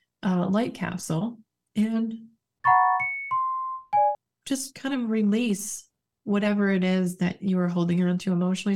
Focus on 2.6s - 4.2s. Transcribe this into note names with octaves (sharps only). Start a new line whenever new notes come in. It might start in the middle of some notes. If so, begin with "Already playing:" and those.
F#5 A#5 B5 C#6 A6
C#7
C6
D5 G#5